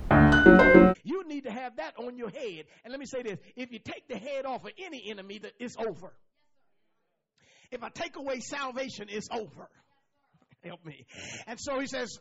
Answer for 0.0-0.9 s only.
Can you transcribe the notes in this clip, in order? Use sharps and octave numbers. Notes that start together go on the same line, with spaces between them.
D2
F#6
F#3
C5
F#3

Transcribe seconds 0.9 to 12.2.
You need to have that on your head. And let me say this if you take the head off of any enemy, it's over. If I take away salvation, it's over. Help me. And so he says,